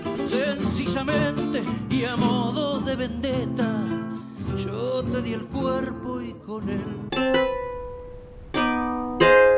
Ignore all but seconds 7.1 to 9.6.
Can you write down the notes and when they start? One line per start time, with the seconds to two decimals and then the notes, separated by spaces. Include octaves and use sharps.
7.12 C4 A5
7.34 B4
8.54 B3 D#4 D6
9.20 G#4 C5 D#5 F5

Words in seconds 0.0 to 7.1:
sencillamente y a modo de vendetta, yo te di el cuerpo y con él